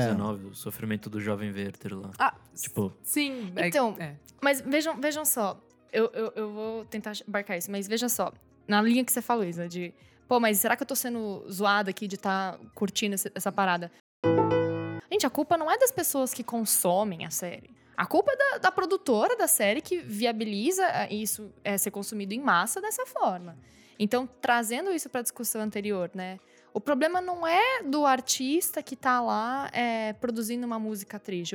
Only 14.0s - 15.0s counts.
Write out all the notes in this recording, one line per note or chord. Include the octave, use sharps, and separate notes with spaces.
A2 E3 B4
A4
B4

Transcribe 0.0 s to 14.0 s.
XIX, o sofrimento do jovem Werther lá. Ah, Tipo, sim. é- Então, é. Mas vejam, vejam só, eu, eu, eu vou tentar embarcar isso, mas veja só, na linha que você falou, Isa, de. Pô, mas será que eu tô sendo zoada aqui de estar curtindo esse- essa parada?